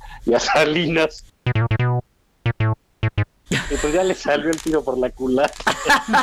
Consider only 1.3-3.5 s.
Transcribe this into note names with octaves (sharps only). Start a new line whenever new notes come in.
B2
A2
A#2
A2
B2
A#2
A2
A2
G#2